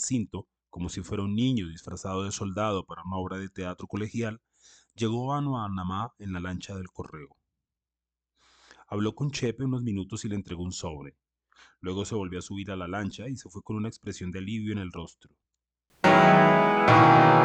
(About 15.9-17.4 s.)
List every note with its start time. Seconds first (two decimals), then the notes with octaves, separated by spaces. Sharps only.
16.04 D#3 E3 F#3 G#3 B3 E4
16.88 F#2 B2 D#3 E3 A#3 D#4 G#4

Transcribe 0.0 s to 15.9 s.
cinto, como si fuera un niño disfrazado de soldado para una obra de teatro colegial, llegó a Nuanamá en la lancha del correo. Habló con Chepe unos minutos y le entregó un sobre. Luego se volvió a subir a la lancha y se fue con una expresión de alivio en el rostro.